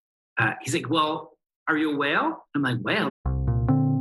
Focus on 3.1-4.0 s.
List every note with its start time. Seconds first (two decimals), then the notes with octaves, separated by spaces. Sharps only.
3.26 C2
3.47 A#2
3.69 D3 C4